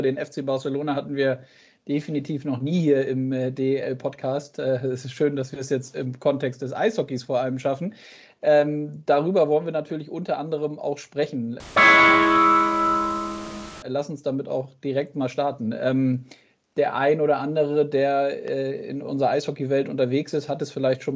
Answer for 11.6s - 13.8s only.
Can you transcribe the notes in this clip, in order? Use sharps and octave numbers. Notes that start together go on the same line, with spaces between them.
G#3 E4 C#5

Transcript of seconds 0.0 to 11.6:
Den FC Barcelona hatten wir definitiv noch nie hier im äh, DL-Podcast. Äh, es ist schön, dass wir es jetzt im Kontext des Eishockeys vor allem schaffen. Ähm, darüber wollen wir natürlich unter anderem auch sprechen.